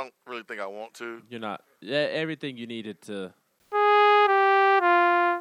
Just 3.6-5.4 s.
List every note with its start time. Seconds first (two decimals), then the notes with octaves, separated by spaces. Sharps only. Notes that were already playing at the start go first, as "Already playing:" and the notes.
3.74 G#4
4.28 G4
4.81 F4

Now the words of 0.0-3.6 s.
don't really think I want to. You're not yeah, everything you needed to